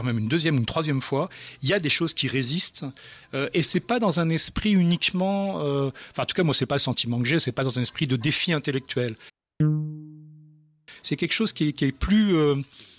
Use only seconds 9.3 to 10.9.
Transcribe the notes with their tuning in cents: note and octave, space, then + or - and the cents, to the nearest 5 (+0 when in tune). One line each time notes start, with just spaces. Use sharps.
D#3 -30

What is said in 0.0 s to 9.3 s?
même une deuxième ou une troisième fois. Il y a des choses qui résistent. Euh, et c'est pas dans un esprit uniquement euh, enfin en tout cas moi c'est pas le sentiment que j'ai c'est pas dans un esprit de défi intellectuel.